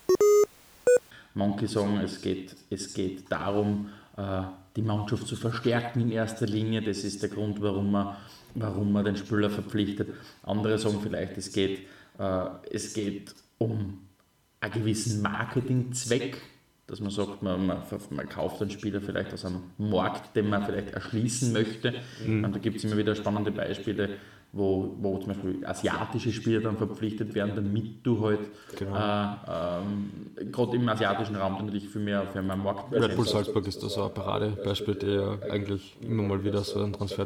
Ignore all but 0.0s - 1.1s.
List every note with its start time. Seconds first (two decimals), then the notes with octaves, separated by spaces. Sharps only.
0.09 F#4
0.21 G#4
0.87 B4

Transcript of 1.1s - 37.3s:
manche sagen, es geht, es geht darum, die Mannschaft zu verstärken in erster Linie. Das ist der Grund, warum man, warum man den Spieler verpflichtet. Andere sagen vielleicht, es geht, äh, es geht um einen gewissen Marketingzweck, dass man sagt, man, man, man kauft einen Spieler vielleicht aus einem Markt, den man vielleicht erschließen möchte. Und da gibt es immer wieder spannende Beispiele, wo, wo zum Beispiel asiatische Spieler dann verpflichtet werden, damit du halt Genau. äh, ähm, gerade im asiatischen Raum dann natürlich viel mehr für einen Markt Red Bull Salzburg ist da so ein Paradebeispiel, die ja eigentlich immer mal wieder so einen Transfer